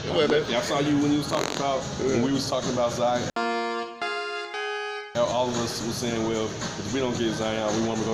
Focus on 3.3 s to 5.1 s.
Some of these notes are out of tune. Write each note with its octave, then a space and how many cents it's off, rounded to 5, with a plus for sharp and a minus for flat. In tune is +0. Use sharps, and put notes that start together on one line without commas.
A#3 +0 F4 +0
F4 +10 G#4 +0 F5 -5
G#4 +5 G5 -45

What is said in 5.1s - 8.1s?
All of us was saying, well, if we don't get Zion, we want to go